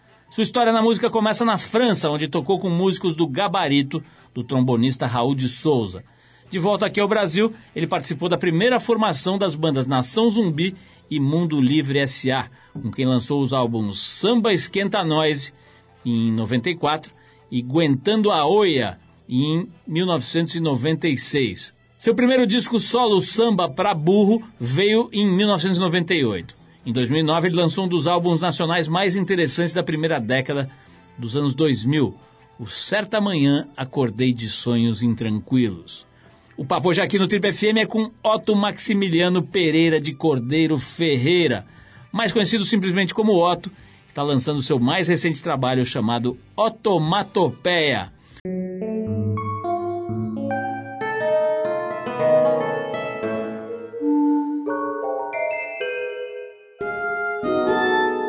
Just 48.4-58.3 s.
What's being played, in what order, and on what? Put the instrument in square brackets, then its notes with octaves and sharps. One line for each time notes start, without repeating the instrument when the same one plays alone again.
[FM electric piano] F#3
A3
G#2
C#6
F4
A2
C#4
G5
[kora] A4
D#4
F4
E5
B3
D#3
C#4
A4
E5
A2
[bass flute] A#4
D4
[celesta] G#4 A4 C#5 A#5 C#6 F#6
C5 E5 G5
A#5
D#5 E5 C7 D7
C7 E7
G#4 B4 G6 D#7 F#7
[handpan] G#4 [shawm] F5
[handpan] B3 D#4 F#4 [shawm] D#5
[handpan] F#4 G#4 A4 [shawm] A5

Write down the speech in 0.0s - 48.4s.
Sua história na música começa na França, onde tocou com músicos do gabarito do trombonista Raul de Souza. De volta aqui ao Brasil, ele participou da primeira formação das bandas Nação Zumbi e Mundo Livre S.A., com quem lançou os álbuns Samba Esquenta Noise em 94 e Guentando a Oia em 1996. Seu primeiro disco solo Samba pra Burro veio em 1998. Em 2009 ele lançou um dos álbuns nacionais mais interessantes da primeira década dos anos 2000, o Certa Manhã Acordei de Sonhos Intranquilos. O papo já aqui no Trip FM é com Otto Maximiliano Pereira de Cordeiro Ferreira, mais conhecido simplesmente como Otto, que está lançando seu mais recente trabalho chamado Otomatopeia.